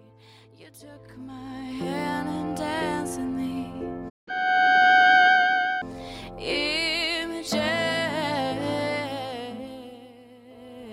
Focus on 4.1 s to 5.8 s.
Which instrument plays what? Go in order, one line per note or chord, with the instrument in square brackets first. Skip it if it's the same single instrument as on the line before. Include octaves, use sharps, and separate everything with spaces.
[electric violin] F#5 G6